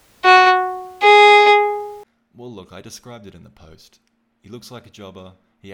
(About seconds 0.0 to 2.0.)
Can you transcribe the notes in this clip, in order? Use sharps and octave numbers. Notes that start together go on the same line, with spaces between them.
F#4
G#4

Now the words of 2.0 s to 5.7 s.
Well, look, I described it in the post. He looks like a jobber. He